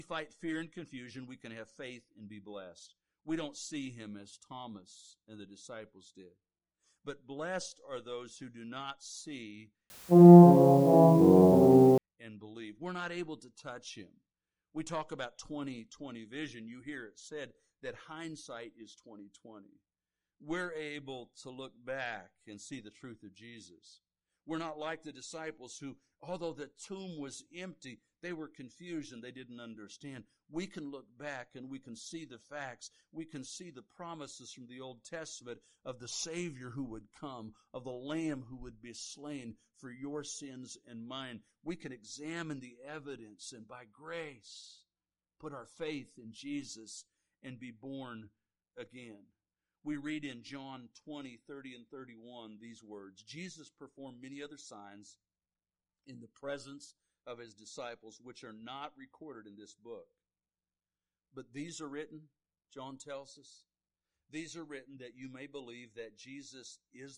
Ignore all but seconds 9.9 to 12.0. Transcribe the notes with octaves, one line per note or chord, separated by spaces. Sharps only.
F3
C#3
E3
F#2
C3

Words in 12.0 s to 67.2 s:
and believe. We're not able to touch him. We talk about 2020 vision. You hear it said that hindsight is 2020. We're able to look back and see the truth of Jesus. We're not like the disciples who, although the tomb was empty, they were confused and they didn't understand. We can look back and we can see the facts. We can see the promises from the Old Testament of the Savior who would come, of the Lamb who would be slain for your sins and mine. We can examine the evidence and by grace put our faith in Jesus and be born again we read in John 20, 30, and 31 these words Jesus performed many other signs in the presence of his disciples, which are not recorded in this book. But these are written, John tells us, these are written that you may believe that Jesus is